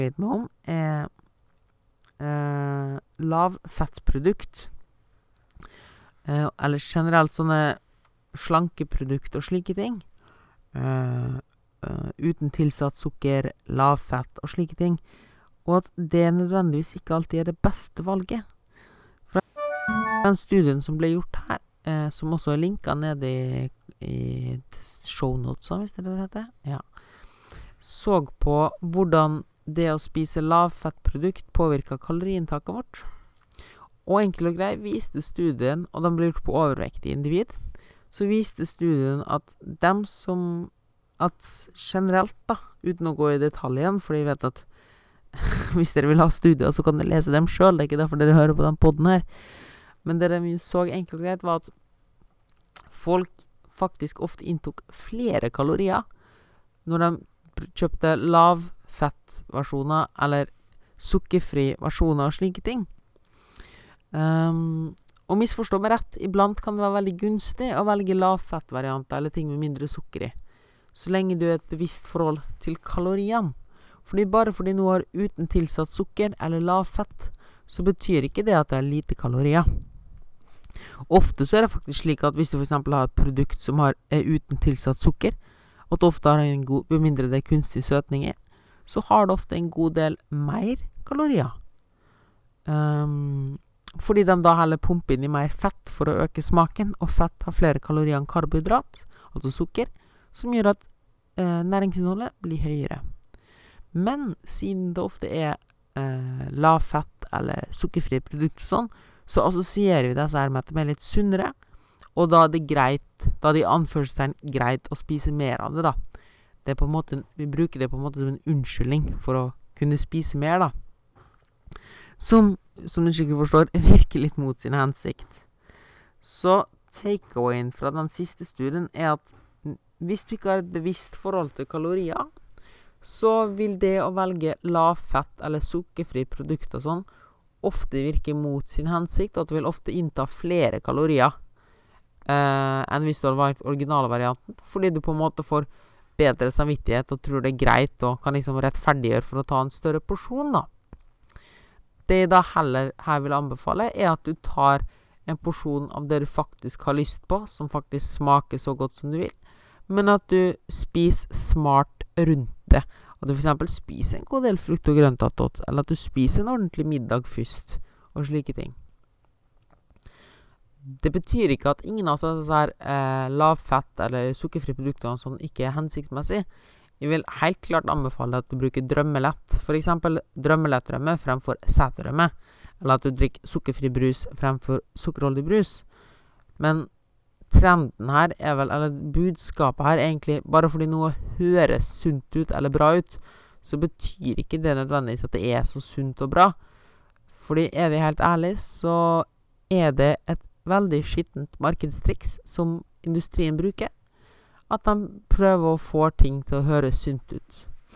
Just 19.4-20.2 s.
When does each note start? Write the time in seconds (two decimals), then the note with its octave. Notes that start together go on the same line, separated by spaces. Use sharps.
19.57 D5
19.71 F#5
19.88 A3 C#6
20.06 A5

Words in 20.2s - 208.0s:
den studien som ble gjort her, eh, som også er linka nede i, i shownotesa, hvis det er det det heter, ja, så på hvordan det å spise lavfettprodukt påvirka kaloriinntaket vårt. Og enkel og grei viste studien, og den ble gjort på overvektige individ, så viste studien at dem som At generelt, da, uten å gå i detalj igjen, for jeg vet at hvis dere vil ha studier, så kan dere lese dem sjøl, det er ikke derfor dere hører på den poden her. Men det de så enkelt og greit, var at folk faktisk ofte inntok flere kalorier når de kjøpte lavfettversjoner eller sukkerfri versjoner og slike ting. Um, og misforstå meg rett, iblant kan det være veldig gunstig å velge lavfettvarianter eller ting med mindre sukker i, så lenge du har et bevisst forhold til kaloriene. Fordi bare fordi noe har uten tilsatt sukker eller lavfett, så betyr ikke det at det er lite kalorier. Ofte så er det faktisk slik at hvis du f.eks. har et produkt som har, er uten tilsatt sukker, at ofte har en god, med mindre det er kunstig søtning i, så har det ofte en god del mer kalorier. Um, fordi de da heller pumper inn i mer fett for å øke smaken, og fett har flere kalorier enn karbohydrat, altså sukker, som gjør at eh, næringsinnholdet blir høyere. Men siden det ofte er eh, lavfett eller sukkerfrie produkter og sånn, så assosierer vi disse her med at de er litt sunnere, og da er det greit, da er det i anførselstegn greit å spise mer av det, da. Det er på en måte, vi bruker det på en måte som en unnskyldning for å kunne spise mer, da. Som som du sikkert forstår, virker litt mot sin hensikt. Så takeawayen fra den siste studien er at hvis du ikke har et bevisst forhold til kalorier, så vil det å velge lavfett eller sukkerfri produkter og sånn ofte virke mot sin hensikt, og at du vil ofte innta flere kalorier eh, enn hvis du hadde valgt originalvarianten, fordi du på en måte får bedre samvittighet og tror det er greit og kan liksom rettferdiggjøre for å ta en større porsjon, da. Det jeg da heller her vil anbefale, er at du tar en porsjon av det du faktisk har lyst på, som faktisk smaker så godt som du vil, men at du spiser smart rundt det. At du f.eks. spiser en god del frukt og grønt attåt, eller at du spiser en ordentlig middag først, og slike ting. Det betyr ikke at ingen av disse her eh, lavfett- eller sukkerfrie produktene sånn ikke er hensiktsmessig. Jeg vil helt klart anbefale at du bruker drømmelett, f.eks. drømmelettrømme fremfor seterømme, eller at du drikker sukkerfri brus fremfor sukkerholdig brus. Men trenden her er vel, eller budskapet her, egentlig bare fordi noe høres sunt ut eller bra ut, så betyr ikke det nødvendigvis at det er så sunt og bra. Fordi er vi helt ærlige, så er det et veldig skittent markedstriks som industrien bruker at de prøver å få ting til å høres sunt ut.